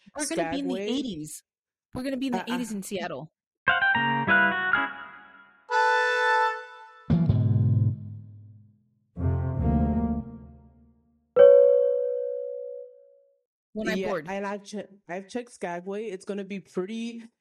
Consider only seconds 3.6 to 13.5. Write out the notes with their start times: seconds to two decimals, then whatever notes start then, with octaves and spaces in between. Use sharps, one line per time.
3.68 C5 F5 F#5
3.82 G5
3.95 C#3 A#3 A#5
4.27 G3 E4 B4 F5 F#6
4.52 F#4
4.73 C#4 E4 G#4 F6
5.71 A4 B4 A5
7.10 E3 F#3 A#3
7.29 G#2 B2 D3
9.17 F2 C3
9.57 F1 D2 A#3
11.36 B4 C#5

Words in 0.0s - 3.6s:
We're going to be in the 80s. We're going to be in the uh, 80s in Seattle